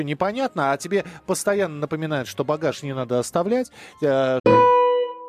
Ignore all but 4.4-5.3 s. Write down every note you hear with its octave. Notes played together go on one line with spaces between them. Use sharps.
B4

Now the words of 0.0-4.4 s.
непонятно, а тебе постоянно напоминают, что багаж не надо оставлять, э,